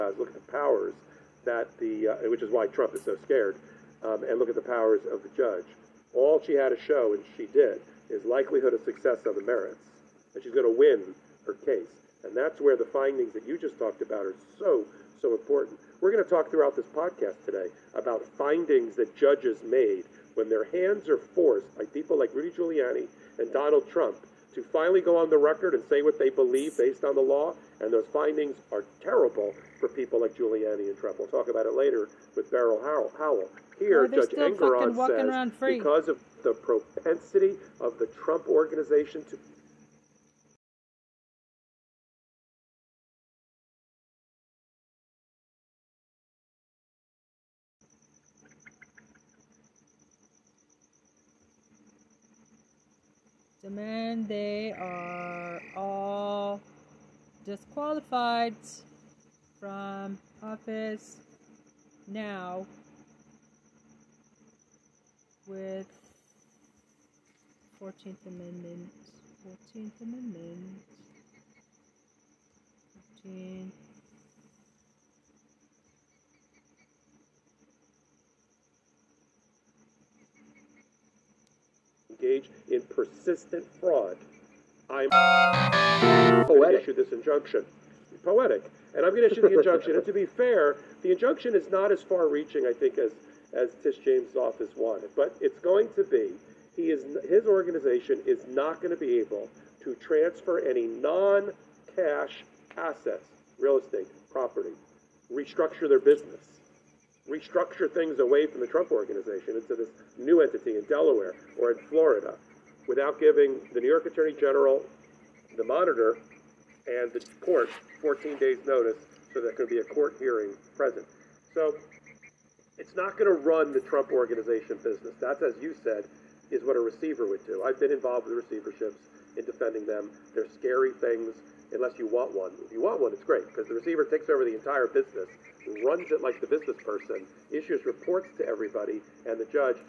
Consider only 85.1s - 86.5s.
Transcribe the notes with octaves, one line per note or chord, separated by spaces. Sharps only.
F#3 C5 F5 F#5 D#6
C2
E3 G4 D5 G#5
C3 A#3 F4 F#4 A4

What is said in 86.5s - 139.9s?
going to issue this injunction. Poetic. And I'm going to issue the injunction. and to be fair, the injunction is not as far reaching, I think, as, as Tish James' office wanted. But it's going to be, he is, his organization is not going to be able to transfer any non cash assets, real estate, property, restructure their business, restructure things away from the Trump organization into this new entity in Delaware or in Florida without giving the New York Attorney General, the monitor, and the court 14 days notice so there could be a court hearing present. So it's not going to run the Trump organization business. That's, as you said, is what a receiver would do. I've been involved with receiverships in defending them. They're scary things unless you want one. If you want one, it's great because the receiver takes over the entire business, runs it like the business person, issues reports to everybody, and the judge